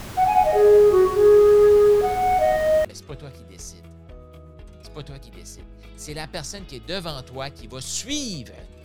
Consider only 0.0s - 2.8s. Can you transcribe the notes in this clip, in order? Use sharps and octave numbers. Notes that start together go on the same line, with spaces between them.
F#5
G#5
F#5
D#5
G#4
F#4
G#4
F#5
D#5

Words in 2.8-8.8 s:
mais c'est pas toi qui décide. C'est pas toi qui décide. C'est la personne qui est devant toi qui va suivre